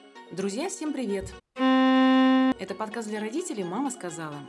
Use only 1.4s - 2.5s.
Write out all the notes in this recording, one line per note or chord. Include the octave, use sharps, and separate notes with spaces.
C4